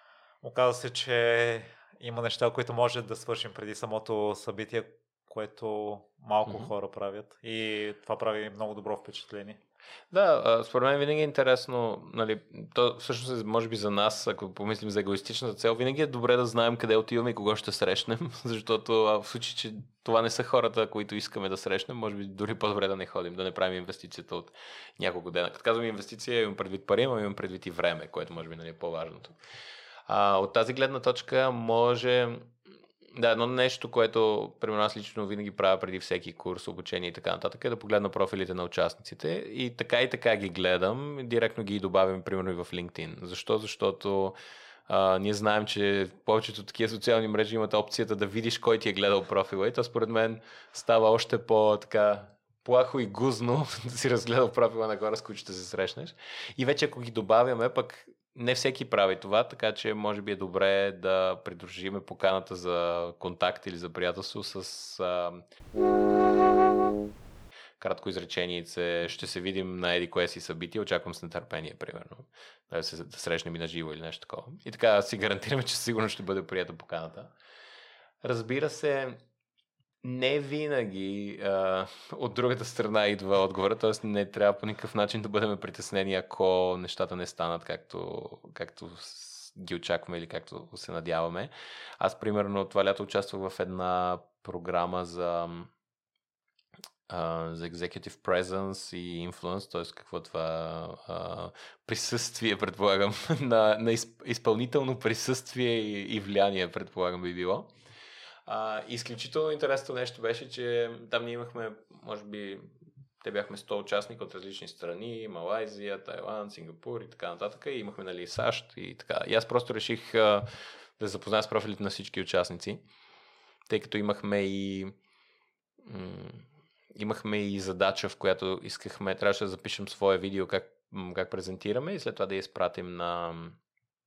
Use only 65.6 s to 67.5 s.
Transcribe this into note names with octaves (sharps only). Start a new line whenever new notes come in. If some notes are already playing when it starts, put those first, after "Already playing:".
G#2 F#4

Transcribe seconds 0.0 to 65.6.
Оказва се, че има неща, които може да свършим преди самото събитие, което малко mm-hmm. хора правят и това прави много добро впечатление. Да, според мен винаги е интересно, нали, то всъщност е, може би за нас, ако помислим за егоистичната цел, винаги е добре да знаем къде отиваме и кого ще срещнем, защото в случай, че това не са хората, които искаме да срещнем, може би дори по-добре да не ходим, да не правим инвестицията от няколко дена. Като казвам инвестиция, имам предвид пари, но имам предвид и време, което може би нали, е по-важното. А, от тази гледна точка може да, едно нещо, което примерно аз лично винаги правя преди всеки курс, обучение и така нататък, е да погледна профилите на участниците и така и така ги гледам, директно ги добавям примерно и в LinkedIn. Защо? Защото а, ние знаем, че повечето такива социални мрежи имат опцията да видиш кой ти е гледал профила и то според мен става още по така плахо и гузно да си разгледал профила на хора, с които ще се срещнеш. И вече ако ги добавяме, пък не всеки прави това, така че може би е добре да придружиме поканата за контакт или за приятелство с а,